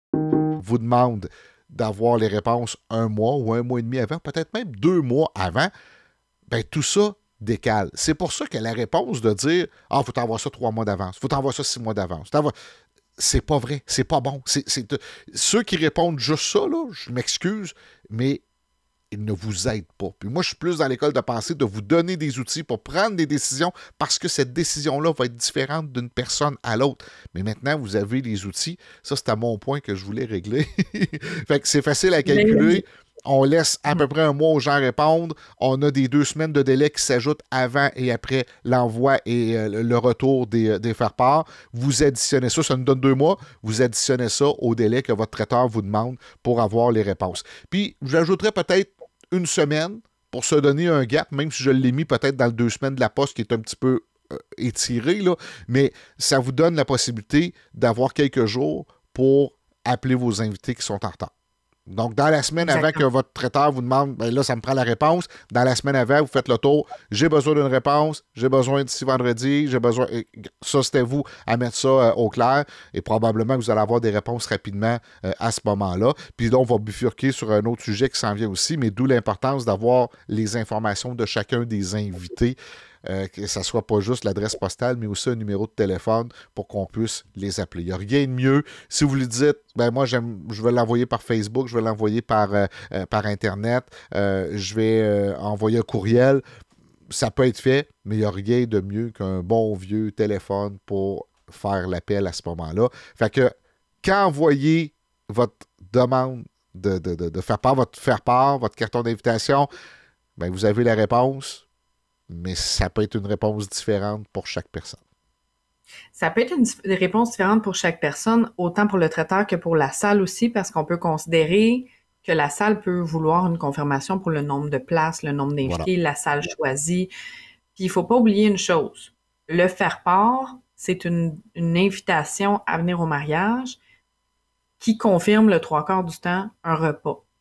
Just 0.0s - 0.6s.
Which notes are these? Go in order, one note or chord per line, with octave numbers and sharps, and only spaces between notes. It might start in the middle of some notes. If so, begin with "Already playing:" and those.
D#3
D#3